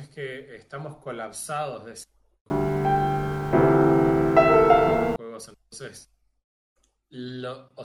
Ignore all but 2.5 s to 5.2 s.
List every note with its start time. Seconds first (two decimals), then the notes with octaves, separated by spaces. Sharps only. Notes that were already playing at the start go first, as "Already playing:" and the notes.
Already playing: D2 D3 G3
2.85 G5
3.53 D2 C3 E3
4.37 E5
4.49 A#4
4.53 A4
4.70 F5
4.87 E2 E3 A#3